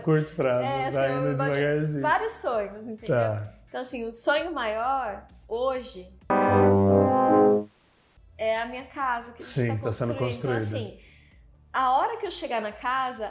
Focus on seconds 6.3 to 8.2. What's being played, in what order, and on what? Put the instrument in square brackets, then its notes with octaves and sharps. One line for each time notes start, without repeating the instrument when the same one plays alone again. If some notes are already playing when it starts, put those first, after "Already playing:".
Already playing: [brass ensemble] G#2 G3 B3
[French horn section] G2
[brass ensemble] B2 G#3 C4
[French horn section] G#2